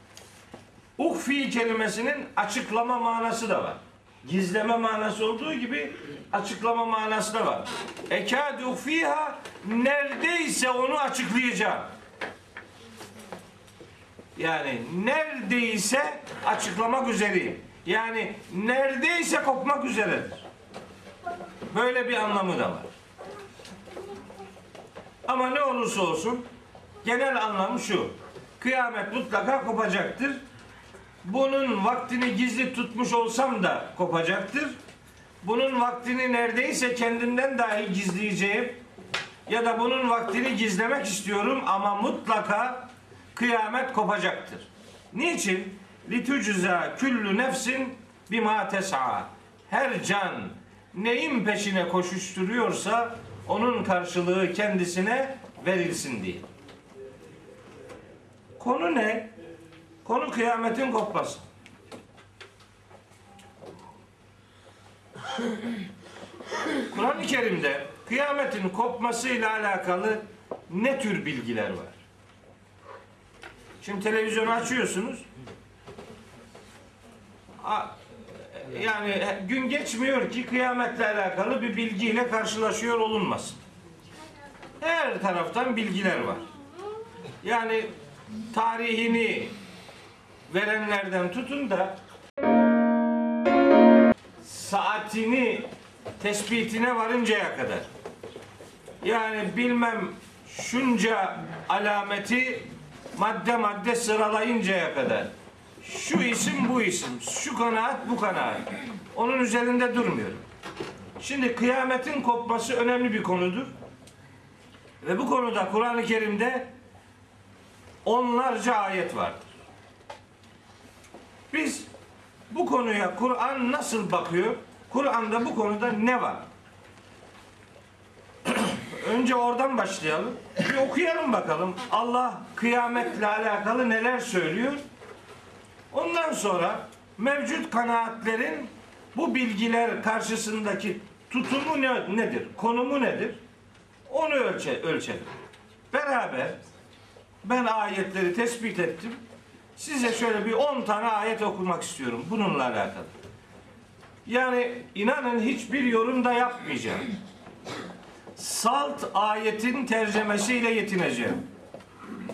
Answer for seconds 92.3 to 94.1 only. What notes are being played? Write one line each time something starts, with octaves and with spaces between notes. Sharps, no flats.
C#4
A#3 D#4
C#4 F4
A#3 D#4
C#4 F4